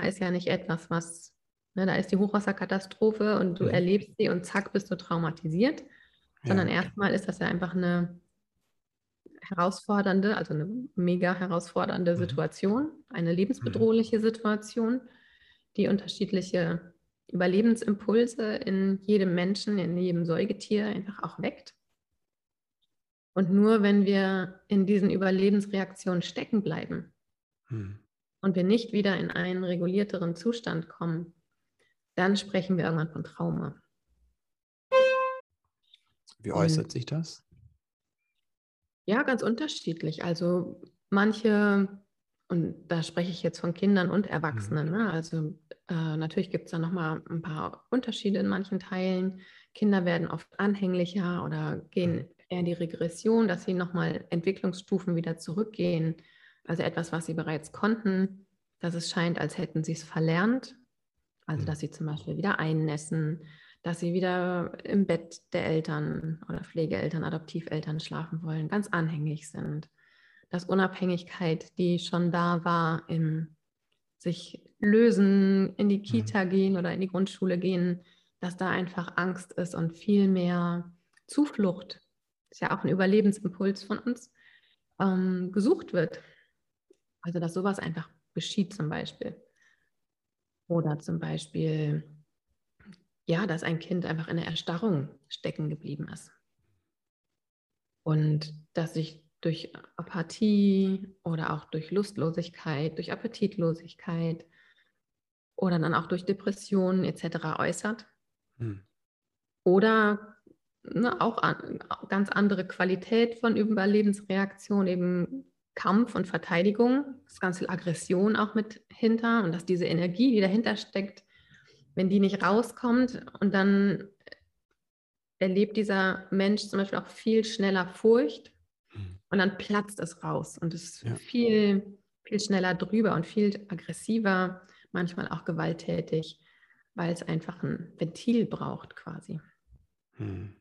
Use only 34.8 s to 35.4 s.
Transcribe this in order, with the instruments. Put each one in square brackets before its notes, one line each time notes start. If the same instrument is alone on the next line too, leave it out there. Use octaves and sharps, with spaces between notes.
[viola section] C5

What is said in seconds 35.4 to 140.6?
Wie äußert und, sich das? Ja, ganz unterschiedlich. Also manche, und da spreche ich jetzt von Kindern und Erwachsenen, mhm. ne? also äh, natürlich gibt es da nochmal ein paar Unterschiede in manchen Teilen. Kinder werden oft anhänglicher oder gehen mhm. eher in die Regression, dass sie nochmal Entwicklungsstufen wieder zurückgehen. Also etwas, was sie bereits konnten, dass es scheint, als hätten sie es verlernt. Also, dass sie zum Beispiel wieder einnässen, dass sie wieder im Bett der Eltern oder Pflegeeltern, Adoptiveltern schlafen wollen, ganz anhängig sind. Dass Unabhängigkeit, die schon da war, im sich lösen, in die Kita mhm. gehen oder in die Grundschule gehen, dass da einfach Angst ist und viel mehr Zuflucht, ist ja auch ein Überlebensimpuls von uns, ähm, gesucht wird. Also dass sowas einfach geschieht zum Beispiel. Oder zum Beispiel, ja, dass ein Kind einfach in der Erstarrung stecken geblieben ist. Und dass sich durch Apathie oder auch durch Lustlosigkeit, durch Appetitlosigkeit oder dann auch durch Depressionen etc. äußert. Hm. Oder ne, auch an, ganz andere Qualität von Überlebensreaktion, eben Kampf und Verteidigung, ist ganz viel Aggression auch mit hinter und dass diese Energie, die dahinter steckt, wenn die nicht rauskommt und dann erlebt dieser Mensch zum Beispiel auch viel schneller Furcht. Und dann platzt es raus und ist ja. viel, viel schneller drüber und viel aggressiver, manchmal auch gewalttätig, weil es einfach ein Ventil braucht quasi. Hm.